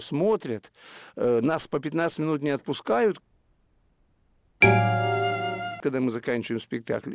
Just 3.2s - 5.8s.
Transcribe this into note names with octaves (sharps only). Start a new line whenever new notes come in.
A2 F#3 G3 F5 G#5 G#6 D7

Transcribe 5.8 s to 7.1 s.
когда мы заканчиваем спектакль.